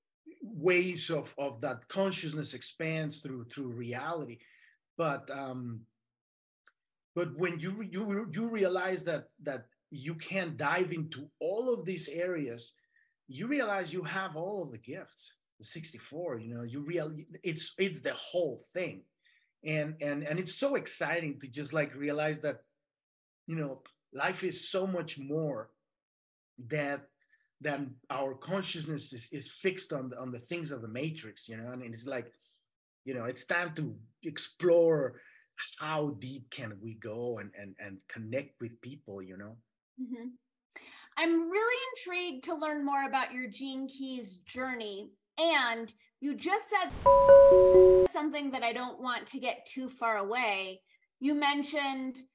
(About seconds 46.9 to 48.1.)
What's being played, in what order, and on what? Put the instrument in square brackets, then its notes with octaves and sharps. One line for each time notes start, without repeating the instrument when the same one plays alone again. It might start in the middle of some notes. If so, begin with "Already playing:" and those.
[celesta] C#5 B5
C#5
F#4
F#4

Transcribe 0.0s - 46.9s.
ways of of that consciousness expands through through reality. But um but when you you you realize that that you can't dive into all of these areas you realize you have all of the gifts the 64 you know you real it's it's the whole thing. And and and it's so exciting to just like realize that you know life is so much more that than our consciousness is, is fixed on the, on the things of the matrix you know? And it's like you know it's time to explore how deep can we go and and, and connect with people you know? Mm-hmm. i'm really intrigued to learn more about your gene keys journey and you just said